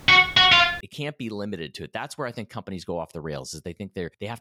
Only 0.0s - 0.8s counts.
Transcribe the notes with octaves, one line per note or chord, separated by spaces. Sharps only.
F#4
F#4
F4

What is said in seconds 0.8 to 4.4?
It can't be limited to it. That's where I think companies go off the rails is they think they're they have